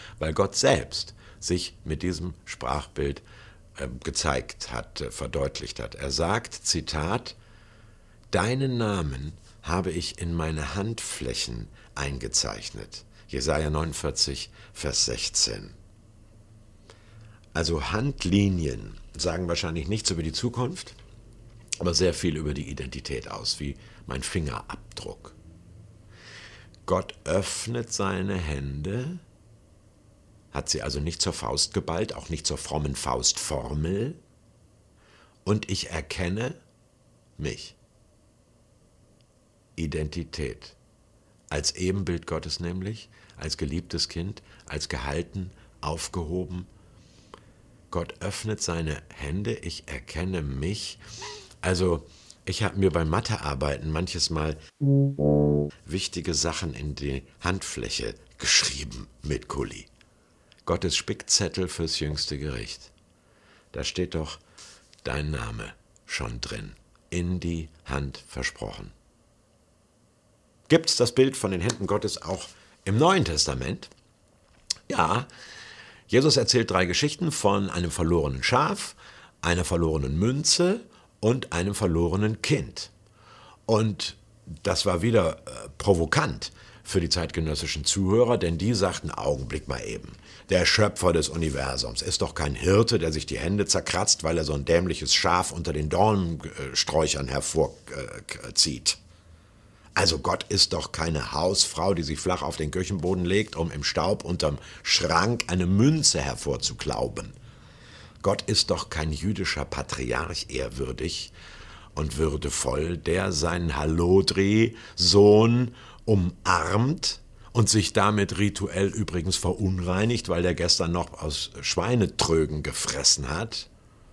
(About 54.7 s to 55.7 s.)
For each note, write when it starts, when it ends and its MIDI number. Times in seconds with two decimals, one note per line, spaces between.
54.81 55.05 49
55.18 55.61 38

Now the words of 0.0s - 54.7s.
weil Gott selbst sich mit diesem Sprachbild äh, gezeigt hat, äh, verdeutlicht hat. Er sagt, Zitat, Deinen Namen habe ich in meine Handflächen eingezeichnet. Jesaja 49, Vers 16. Also Handlinien sagen wahrscheinlich nichts über die Zukunft, aber sehr viel über die Identität aus, wie mein Fingerabdruck. Gott öffnet seine Hände, hat sie also nicht zur Faust geballt, auch nicht zur frommen Faustformel, und ich erkenne mich. Identität. Als Ebenbild Gottes nämlich, als geliebtes Kind, als gehalten, aufgehoben. Gott öffnet seine Hände, ich erkenne mich also ich habe mir beim Mathearbeiten manches Mal